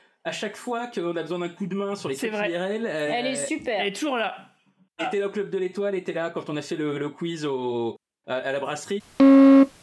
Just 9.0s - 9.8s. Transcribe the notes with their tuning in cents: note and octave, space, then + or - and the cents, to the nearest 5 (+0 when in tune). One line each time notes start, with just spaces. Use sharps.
C#4 -30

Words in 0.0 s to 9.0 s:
à chaque fois qu'on a besoin d'un coup de main sur les trucs vrai. IRL, Elle est super. Elle est toujours là. était là au Club de l'Étoile, était là quand on a fait le, le quiz au, à la brasserie.